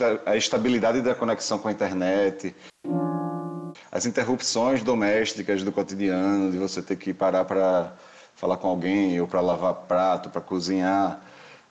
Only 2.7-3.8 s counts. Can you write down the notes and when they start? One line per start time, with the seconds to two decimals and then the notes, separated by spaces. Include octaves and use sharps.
2.84 E3 F3 C#4 D4 F4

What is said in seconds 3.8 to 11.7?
as interrupções domésticas do cotidiano, de você ter que parar para falar com alguém, ou para lavar prato, para cozinhar,